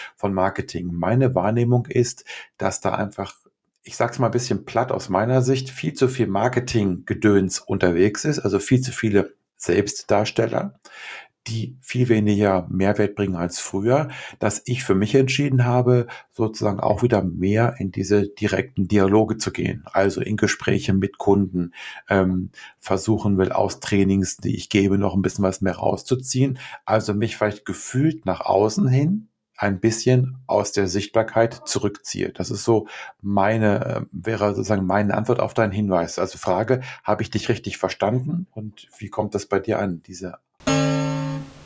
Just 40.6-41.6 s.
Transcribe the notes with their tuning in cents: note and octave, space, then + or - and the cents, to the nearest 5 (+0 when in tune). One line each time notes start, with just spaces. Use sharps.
D3 +30 C#4 -40